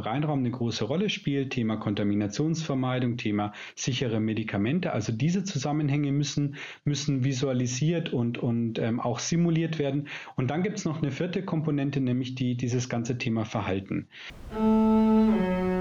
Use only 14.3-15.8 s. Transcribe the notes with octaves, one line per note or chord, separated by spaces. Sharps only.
A3
F#3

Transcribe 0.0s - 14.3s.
Reinraum eine große Rolle spielt. Thema Kontaminationsvermeidung, Thema sichere Medikamente. Also diese Zusammenhänge müssen, müssen visualisiert und, und ähm, auch simuliert werden. Und dann gibt es noch eine eine vierte Komponente, nämlich die, dieses ganze Thema Verhalten.